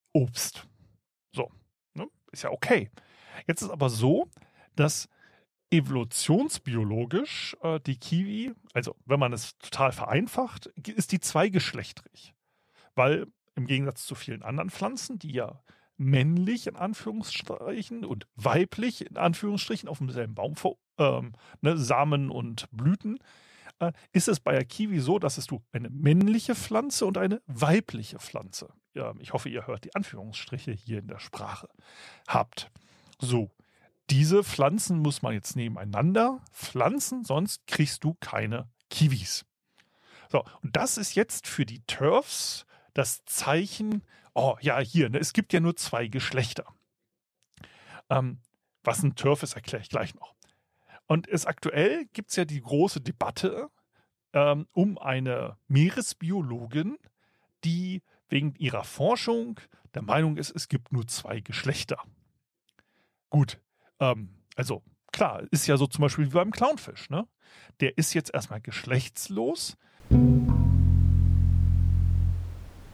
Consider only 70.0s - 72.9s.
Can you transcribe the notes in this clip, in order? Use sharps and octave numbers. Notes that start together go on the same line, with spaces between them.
D2 C3 B3
F1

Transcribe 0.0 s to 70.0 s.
Obst. So, ne? ist ja okay. Jetzt ist aber so, dass evolutionsbiologisch äh, die Kiwi, also wenn man es total vereinfacht, ist die zweigeschlechtrig. Weil im Gegensatz zu vielen anderen Pflanzen, die ja männlich in Anführungsstrichen und weiblich in Anführungsstrichen auf demselben Baum ähm, ne, Samen und Blüten, ist es bei der Kiwi so, dass es du eine männliche Pflanze und eine weibliche Pflanze. Ja, ich hoffe, ihr hört die Anführungsstriche hier in der Sprache habt. So, diese Pflanzen muss man jetzt nebeneinander pflanzen, sonst kriegst du keine Kiwis. So, und das ist jetzt für die Turfs das Zeichen, oh ja, hier, ne, es gibt ja nur zwei Geschlechter. Ähm, was ein Turf ist, erkläre ich gleich noch. Und es aktuell gibt es ja die große Debatte ähm, um eine Meeresbiologin, die wegen ihrer Forschung der Meinung ist, es gibt nur zwei Geschlechter. Gut, ähm, also klar, ist ja so zum Beispiel wie beim Clownfisch, ne? Der ist jetzt erstmal geschlechtslos,